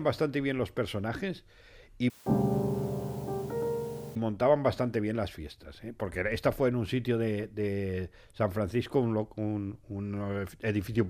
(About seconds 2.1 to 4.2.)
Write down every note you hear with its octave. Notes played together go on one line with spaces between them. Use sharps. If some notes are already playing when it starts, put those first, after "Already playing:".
E1 D2 C#3 G3 G4
G4
A#4
A#4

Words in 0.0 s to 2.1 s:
bastante bien los personajes y